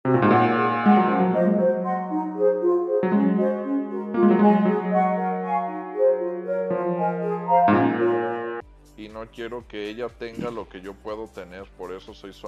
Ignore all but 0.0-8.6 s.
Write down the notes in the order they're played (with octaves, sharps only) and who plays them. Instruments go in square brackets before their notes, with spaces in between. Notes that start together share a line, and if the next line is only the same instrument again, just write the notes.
[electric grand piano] C3 [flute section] F#4
[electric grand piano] A#2
G#2
[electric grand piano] A#2 [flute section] C#5 F#5
[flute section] G#4
[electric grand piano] G#3 [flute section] D#5 F#5
[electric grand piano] F#3
[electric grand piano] F3 [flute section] C#4
[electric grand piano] F#3
[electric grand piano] A#3 [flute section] F4 C5 D#5
[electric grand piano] G#3
[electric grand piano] F#3 [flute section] C5
[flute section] D#5 F#5 C6
D#4
G#4 C5
F4
G#4 C5
[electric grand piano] F#3
[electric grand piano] G#3 [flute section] C#4
[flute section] F#4 C5 D#5
C#4
F#4 A#4
[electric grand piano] A#3 [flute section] F4
[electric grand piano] G#3
F#3
[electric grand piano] G#3 [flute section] G#4 D#5 G#5
[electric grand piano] F#3 [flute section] G#4
[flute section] D#5 F#5 C#6
A#4
F5 G#5 C#6
D#4
G#4 C5
F4
A#4 C#5
[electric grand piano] F3 [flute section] F4
[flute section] A#4 D#5 G#5
G#4
C5 F5 A#5
[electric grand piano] G#2
[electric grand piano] A#2 [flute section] C#4
[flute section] F4 A#4 C#5
A#4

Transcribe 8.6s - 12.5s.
y no quiero que ella tenga lo que yo puedo tener, por eso soy su